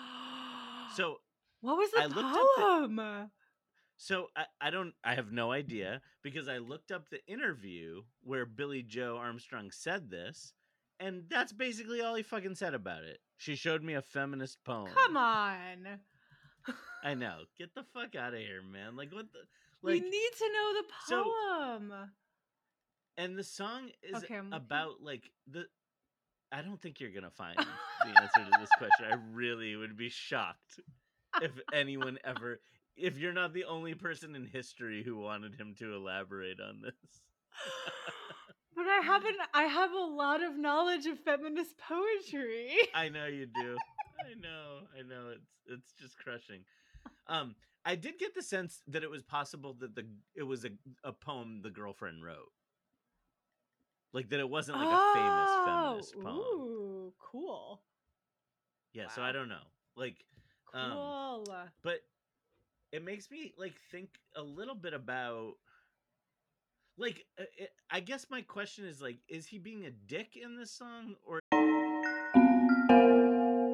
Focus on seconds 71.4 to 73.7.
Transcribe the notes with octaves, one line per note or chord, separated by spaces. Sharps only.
D#4 D5 F#5 A#5 A#6
F#6 A#6
B3 C4 F5
F6
B3 A#4 C5 F5 F#5 G#5